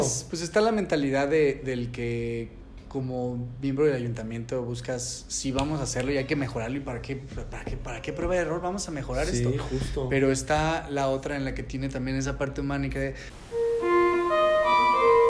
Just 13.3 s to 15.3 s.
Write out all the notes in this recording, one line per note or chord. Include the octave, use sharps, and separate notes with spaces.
A#4
F4
D#5
B5 D6
A#4 C5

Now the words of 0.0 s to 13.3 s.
es, pues está la mentalidad de, del que como miembro del ayuntamiento buscas si vamos a hacerlo y hay que mejorarlo y para qué, para qué, para qué prueba de error vamos a mejorar Sí, esto. justo. Pero está la otra en la que tiene también esa parte humana y que